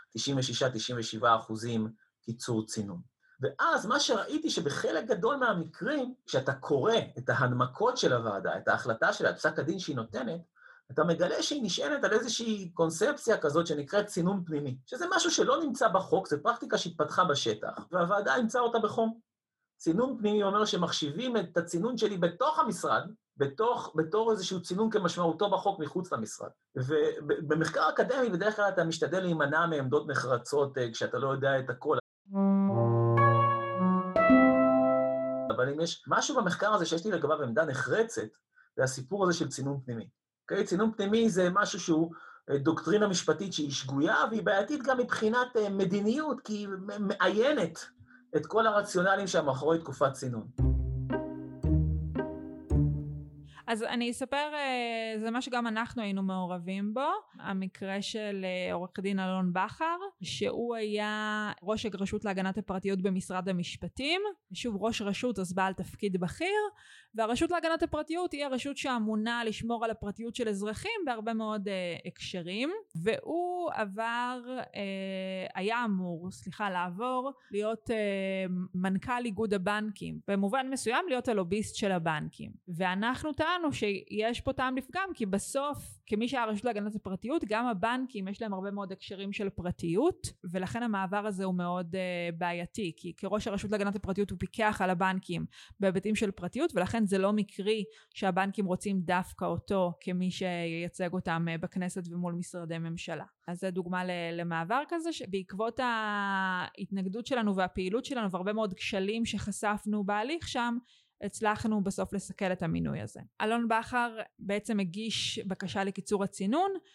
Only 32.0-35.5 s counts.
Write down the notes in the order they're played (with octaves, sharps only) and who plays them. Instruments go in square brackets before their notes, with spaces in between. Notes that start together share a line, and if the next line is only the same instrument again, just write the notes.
[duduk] G3
A#2
[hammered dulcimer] C#5
[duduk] F#3
[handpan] E5
C4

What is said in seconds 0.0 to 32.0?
96-97 אחוזים קיצור צינון? ואז מה שראיתי שבחלק גדול מהמקרים, כשאתה קורא את ההנמקות של הוועדה, את ההחלטה שלה, את פסק הדין שהיא נותנת, אתה מגלה שהיא נשענת על איזושהי קונספציה כזאת שנקראת צינון פנימי, שזה משהו שלא נמצא בחוק, זו פרקטיקה שהתפתחה בשטח, והוועדה אימצה אותה בחום. צינון פנימי אומר שמחשיבים את הצינון שלי בתוך המשרד, בתוך, בתור איזשהו צינון כמשמעותו בחוק מחוץ למשרד. ובמחקר אקדמי בדרך כלל אתה משתדל להימנע מעמדות נחרצות אה, כשאתה לא יודע את הכל,